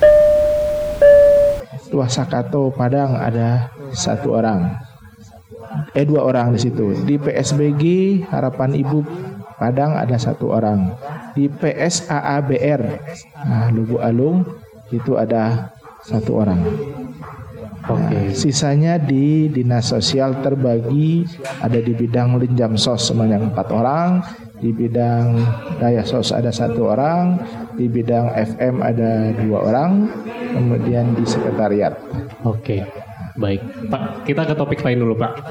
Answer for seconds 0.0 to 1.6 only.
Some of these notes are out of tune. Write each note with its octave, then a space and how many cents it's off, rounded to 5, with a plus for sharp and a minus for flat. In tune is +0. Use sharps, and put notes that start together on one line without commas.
D5 +35
D5 -30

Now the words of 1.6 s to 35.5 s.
Tuah Sakato Padang ada satu orang. Eh dua orang di situ. Di PSBG Harapan Ibu Padang ada satu orang. Di PSAABR nah, Lubu Alung itu ada satu orang. Oke. Sisanya di dinas sosial terbagi ada di bidang linjam sos sebanyak empat orang, di bidang daya sos ada satu orang, di bidang FM ada dua orang, kemudian di sekretariat. Oke. Baik, Pak, kita ke topik lain dulu, Pak.